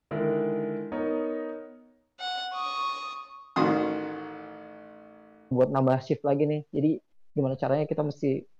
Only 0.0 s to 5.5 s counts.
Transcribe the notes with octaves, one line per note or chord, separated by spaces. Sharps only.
D3 D#3 G#3 E4
B3 D#4 A#4 C#5 D#5
F#5
C#6 D#6
A1 D#3 C#4 F#4 C6 D#6